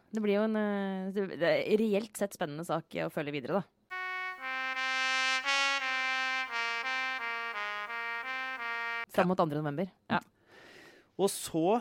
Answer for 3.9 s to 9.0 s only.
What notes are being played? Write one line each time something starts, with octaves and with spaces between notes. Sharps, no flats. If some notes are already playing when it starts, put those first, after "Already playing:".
Already playing: F#4
C4
C4
C#4
C4
A#3
C4
A#3
G#3
A#3
C4
A#3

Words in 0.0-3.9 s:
Det blir jo en eh, det reelt sett spennende sak å følge videre, da.